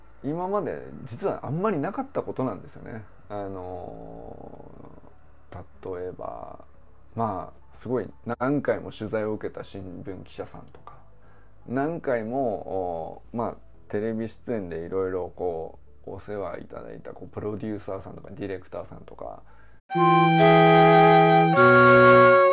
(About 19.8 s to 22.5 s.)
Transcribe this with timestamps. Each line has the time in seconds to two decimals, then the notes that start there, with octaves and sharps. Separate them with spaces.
19.95 E3 F4 G5
20.39 G#4 E5
21.56 B2 F#4 C#5 F6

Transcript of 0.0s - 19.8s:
今まで実はあんまりなかったことなんですよね。あの例えばまあすごい何回も取材を受けた新聞記者さんとか何回もまあテレビ出演でいろいろこうお世話いただいたこうプロデューサーさんとかディレクターさんとか